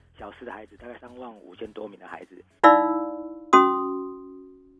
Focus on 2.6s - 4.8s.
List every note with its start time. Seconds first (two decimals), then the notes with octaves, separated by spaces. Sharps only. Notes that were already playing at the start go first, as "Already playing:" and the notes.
2.64 D#4 E4 D5 F5 B5 E6
3.53 C#4 F#4 C6 D#6